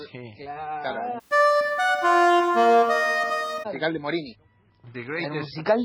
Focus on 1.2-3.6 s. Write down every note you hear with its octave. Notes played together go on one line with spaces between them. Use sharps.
D5
F#5
F4
A#3
D#5
D#5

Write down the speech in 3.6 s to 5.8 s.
musical de Morini. The El musical